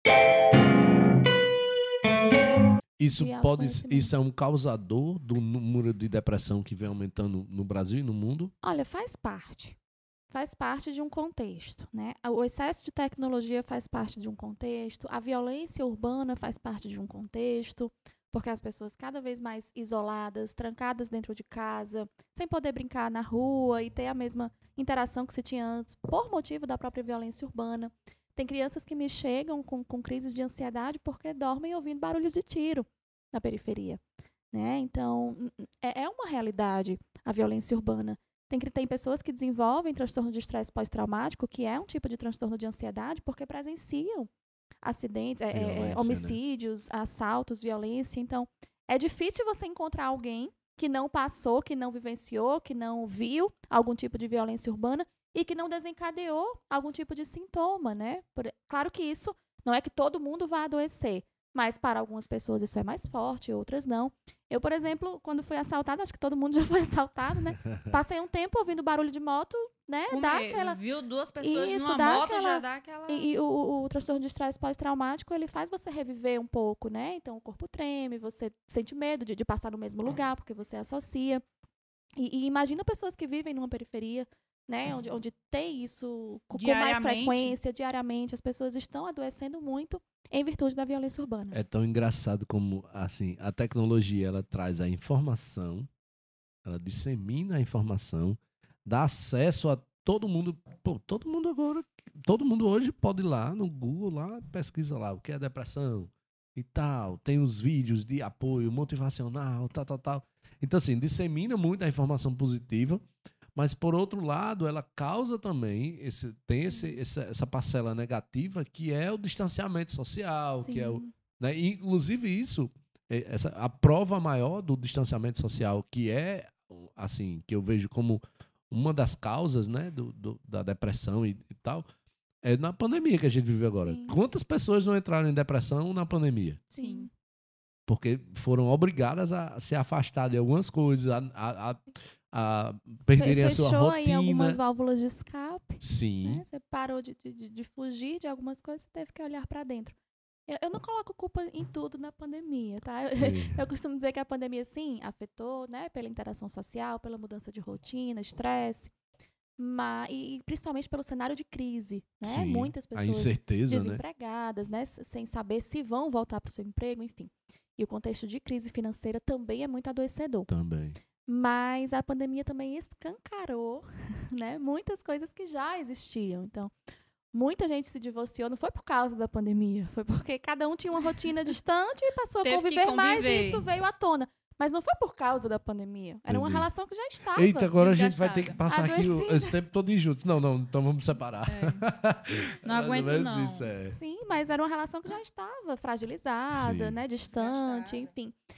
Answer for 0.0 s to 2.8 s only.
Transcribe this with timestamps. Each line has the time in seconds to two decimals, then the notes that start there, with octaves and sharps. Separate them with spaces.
0.06 A4 C5 E5 G5
0.53 C3 F#3 G#3 B3 C#4 F4
1.26 B4
2.04 A3
2.32 C4 C#5
2.56 G#2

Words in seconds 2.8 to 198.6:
Isso De pode, isso é um causador do número de depressão que vem aumentando no Brasil e no mundo. Olha, faz parte. Faz parte de um contexto, né? O excesso de tecnologia faz parte de um contexto, a violência urbana faz parte de um contexto, porque as pessoas cada vez mais isoladas, trancadas dentro de casa, sem poder brincar na rua e ter a mesma interação que se tinha antes, por motivo da própria violência urbana. Tem crianças que me chegam com, com crises de ansiedade porque dormem ouvindo barulhos de tiro na periferia. Né? Então, n- n- é, é uma realidade a violência urbana. Tem, tem pessoas que desenvolvem transtorno de estresse pós-traumático, que é um tipo de transtorno de ansiedade, porque presenciam acidentes, é, é, é, né? homicídios, assaltos, violência. Então, É difícil você encontrar alguém que não passou, que não vivenciou, que não viu algum tipo de violência urbana e que não desencadeou algum tipo de sintoma, né? Por- claro que isso não é que todo mundo vai adoecer, mas para algumas pessoas isso é mais forte, outras não. Eu, por exemplo, quando fui assaltada, acho que todo mundo já foi assaltado, né? Passei um tempo ouvindo barulho de moto, né? Com Dá medo. aquela Viu duas pessoas Isso, numa moto, aquela- já dá aquela... e, e o, o- o transtorno de estresse pós-traumático, ele faz você reviver um pouco, né? Então, o corpo treme, você sente medo de, de passar no mesmo lugar, porque você associa. E, e imagina pessoas que vivem numa periferia, né? Onde, onde tem isso co- com mais frequência, diariamente. As pessoas estão adoecendo muito em virtude da violência urbana. É tão engraçado como, assim, a tecnologia, ela traz a informação, ela dissemina a informação, dá acesso a todo mundo. Pô, todo mundo agora, todo mundo hoje pode ir lá no Google, lá, pesquisa lá o que é depressão e tal. Tem os vídeos de apoio motivacional, tal, tal, tal. Então, assim, dissemina muito a informação positiva, mas por outro lado, ela causa também, esse, tem esse, essa, essa parcela negativa que é o distanciamento social, que é o, Sim. né? Inclusive isso, é, essa, a prova maior do distanciamento social, que é assim, que eu vejo como uma das causas, né, do, do- da depressão e, e tal, é na pandemia que a gente vive agora. Sim. Quantas pessoas não entraram em depressão na pandemia? Sim. Porque foram obrigadas a se afastar de algumas coisas, a, a, a, a perderem a sua Fechou aí algumas rotina. válvulas de escape. Sim, né? Você parou de, de, de fugir de algumas coisas, você teve que olhar para dentro. Eu, eu não coloco culpa em tudo na pandemia, tá? Eu, eu costumo dizer que a pandemia, sim, afetou, né? Pela interação social, pela mudança de rotina, estresse. Mas, e principalmente pelo cenário de crise, né? Sim. Muitas pessoas né? desempregadas, né? s- Sem saber se vão voltar para o seu emprego, enfim. E o contexto de crise financeira também é muito adoecedor. Também. Mas a pandemia também escancarou, né, muitas coisas que já existiam. Então, muita gente se divorciou, não foi por causa da pandemia, foi porque cada um tinha uma rotina distante e passou a que conviver mais e conviver. isso veio à tona. Mas não foi por causa da pandemia. Era uma Entendi. relação que já estava. Eita, agora a gente vai ter que passar aqui esse tempo todo juntos. Não, não, então vamos separar. É. Não aguento, não. Isso, é. Sim, mas era uma relação que já estava fragilizada, Sim. né, distante, enfim.